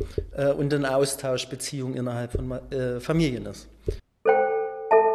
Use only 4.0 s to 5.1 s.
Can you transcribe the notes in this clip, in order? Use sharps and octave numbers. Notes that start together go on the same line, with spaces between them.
A4 C5 G5
A4 E5 A5